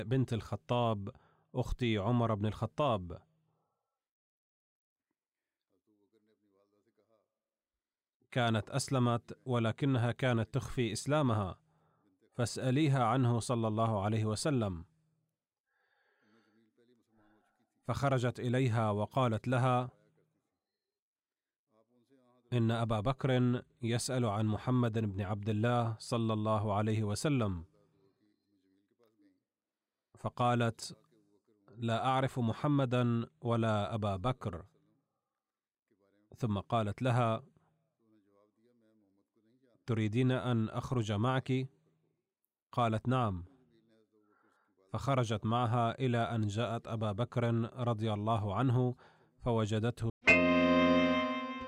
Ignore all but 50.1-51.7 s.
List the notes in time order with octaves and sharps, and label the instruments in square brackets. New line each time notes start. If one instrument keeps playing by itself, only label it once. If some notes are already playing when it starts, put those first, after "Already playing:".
[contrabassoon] F2 [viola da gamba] B3 C4 C5 [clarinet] D#5 [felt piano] C7 D#7 E7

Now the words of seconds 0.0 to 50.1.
بنت الخطاب أختي عمر بن الخطاب. كانت أسلمت ولكنها كانت تخفي إسلامها فاسأليها عنه صلى الله عليه وسلم. فخرجت إليها وقالت لها إن أبا بكر يسأل عن محمد بن عبد الله صلى الله عليه وسلم. فقالت لا أعرف محمدا ولا أبا بكر. ثم قالت لها تريدين أن أخرج معك؟ قالت نعم. فخرجت معها إلى أن جاءت أبا بكر رضي الله عنه فوجدته